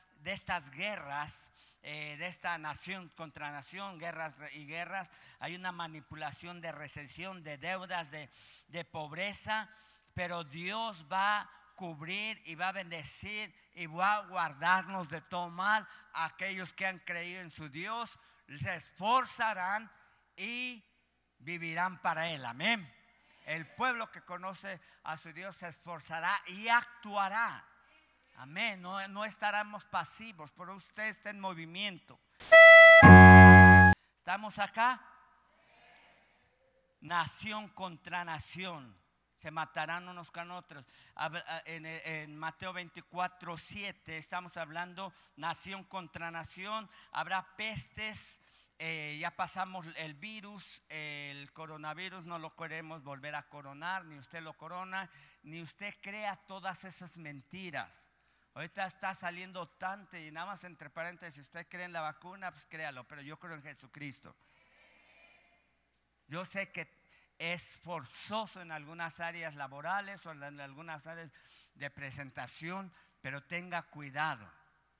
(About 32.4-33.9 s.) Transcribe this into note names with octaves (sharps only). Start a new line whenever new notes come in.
E5
F#2 G#5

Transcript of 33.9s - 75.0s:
¿Estamos acá? Nación contra nación. Se matarán unos con otros. En, Mateo 24, 7 estamos hablando nación contra nación. Habrá pestes. Eh, ya pasamos el virus, el coronavirus, no lo queremos volver a coronar, ni usted lo corona, ni usted crea todas esas mentiras. Ahorita está saliendo tanto y nada más entre paréntesis, si usted cree en la vacuna, pues créalo, pero yo creo en Jesucristo. Yo sé que es forzoso en algunas áreas laborales o en algunas áreas de presentación, pero tenga cuidado.